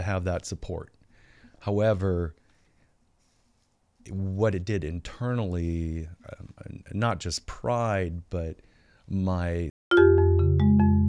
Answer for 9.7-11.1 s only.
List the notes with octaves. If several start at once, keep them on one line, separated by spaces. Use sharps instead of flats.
F4
F2 G4
F2
C#3
G#3
F2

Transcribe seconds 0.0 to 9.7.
have that support. However, what it did internally, um, not just pride, but my